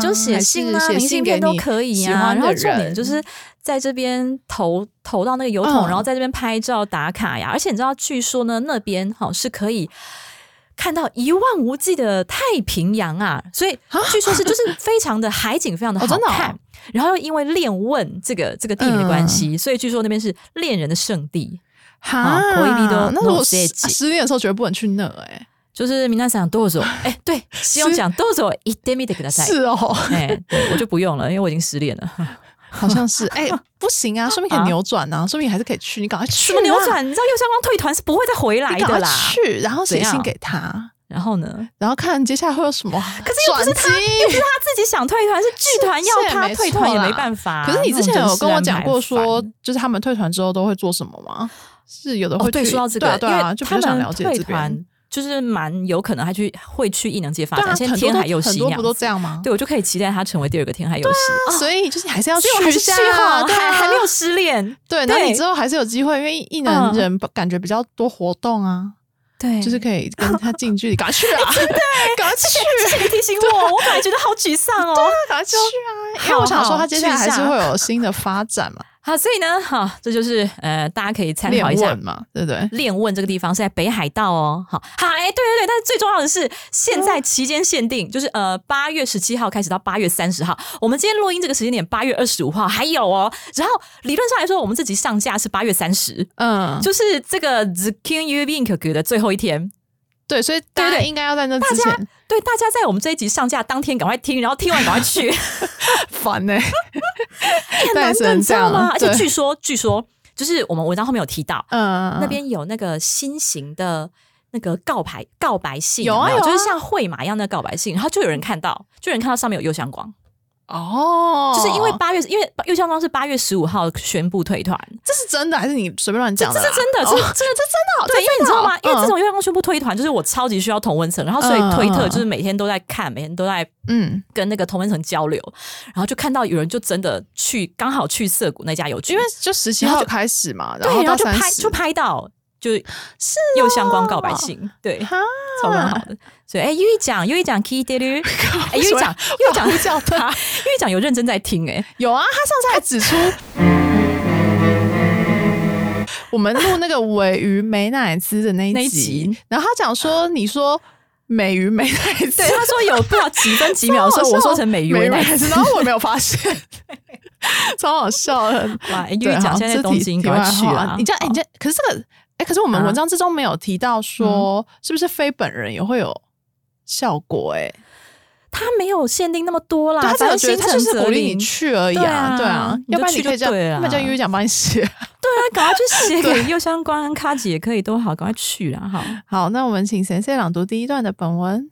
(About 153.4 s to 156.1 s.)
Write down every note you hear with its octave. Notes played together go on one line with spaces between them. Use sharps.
F2 D3 F3
G#3
G#2 E3 F3
E3
A2 E3 F3
G#3
G#2 E3